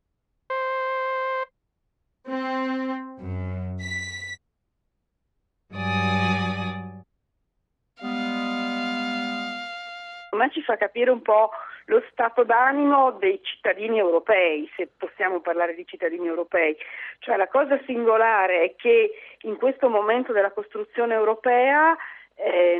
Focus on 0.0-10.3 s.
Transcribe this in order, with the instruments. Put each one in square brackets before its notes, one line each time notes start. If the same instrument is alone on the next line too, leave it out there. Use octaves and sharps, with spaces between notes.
[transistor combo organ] C5
[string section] C4
F#2
B6
[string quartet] G2 F#3 D5 G#5 D#6
[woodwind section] G3 G#3 B3 [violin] F5